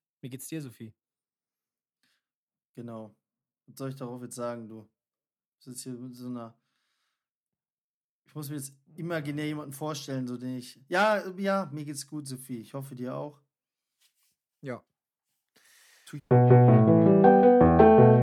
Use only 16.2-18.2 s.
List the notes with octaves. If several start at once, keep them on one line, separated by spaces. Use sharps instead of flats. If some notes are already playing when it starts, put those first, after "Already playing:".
B2
B2
A2
E3
G3
B3 G5
B3
E2
A3 G5
B2